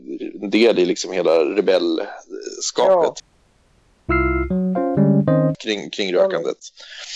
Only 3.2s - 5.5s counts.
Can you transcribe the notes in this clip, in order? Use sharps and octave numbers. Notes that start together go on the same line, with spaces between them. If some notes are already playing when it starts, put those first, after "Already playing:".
C2 E4 F4 E6 F6 C7
F#3
C#4 F4 C5 F5
D3 G3 G#3 C#4
D#3 C4 C#4 C5 D#5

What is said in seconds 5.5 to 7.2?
kring, kring rökandet.